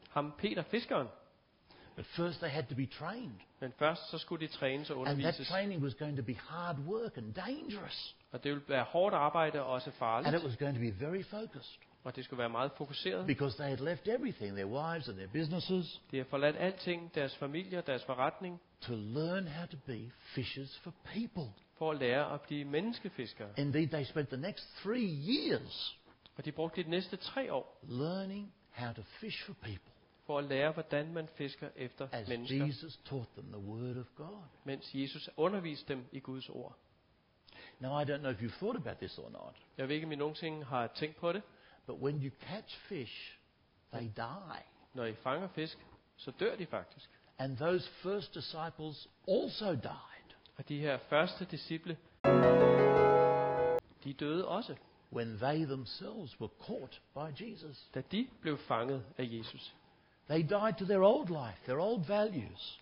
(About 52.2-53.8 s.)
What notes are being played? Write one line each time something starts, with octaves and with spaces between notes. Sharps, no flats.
C#3 F#3 B3 C#5 E5
B4 D#5
A4 C#5
G#4 B4
G#4 B4
B4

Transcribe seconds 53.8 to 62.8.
de døde også, when they themselves were caught by Jesus. da de blev fanget af Jesus. They died to their old life, their old values.